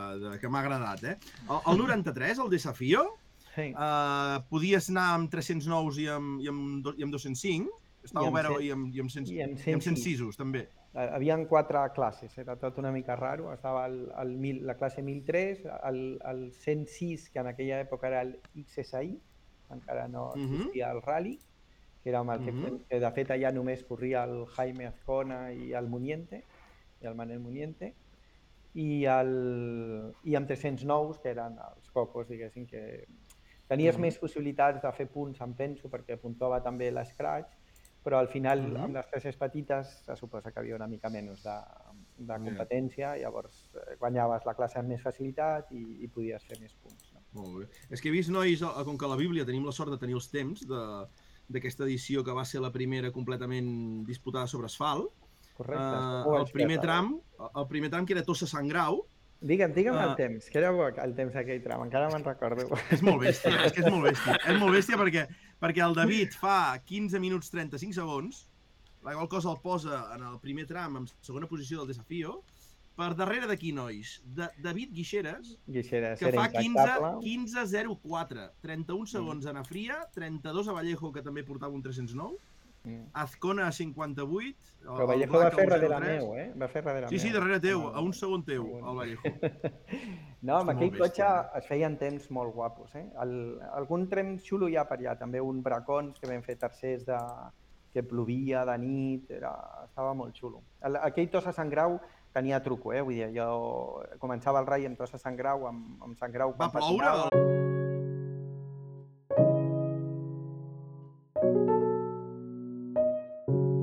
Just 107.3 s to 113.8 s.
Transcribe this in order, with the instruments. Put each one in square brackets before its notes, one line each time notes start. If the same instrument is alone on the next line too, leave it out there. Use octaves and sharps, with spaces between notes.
[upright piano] C#3 F#3 C#5
C#5
C#3 E3 D#5
D#5
B2 F#3 C#5
G#4
A4
A4
D#5
C#3 F#3